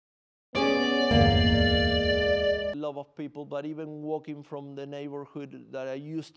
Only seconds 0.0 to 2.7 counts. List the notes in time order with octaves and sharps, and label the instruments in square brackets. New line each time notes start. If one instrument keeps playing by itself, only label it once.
[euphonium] B3 [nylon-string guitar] C#4 G#4 C#5 [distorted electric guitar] D5
[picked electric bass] D1 G1 E2 [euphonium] G#3 [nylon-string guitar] A#3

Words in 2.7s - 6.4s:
love of people, but even walking from the neighborhood that I used